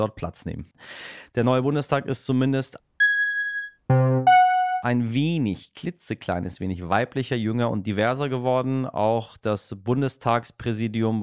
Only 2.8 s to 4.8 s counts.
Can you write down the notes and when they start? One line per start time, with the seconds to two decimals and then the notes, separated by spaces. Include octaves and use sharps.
3.00 G#6
3.90 C3
4.27 F#5